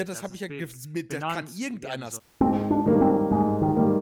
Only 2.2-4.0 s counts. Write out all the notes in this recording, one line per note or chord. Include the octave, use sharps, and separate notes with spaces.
G#2 C4
D4
D#3 G3 A#3
C4
G#2 G#3
D#3
D#3 G3 A#3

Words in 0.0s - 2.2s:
Ja, das, habe ich ja mit, da kann irgendein werden soll.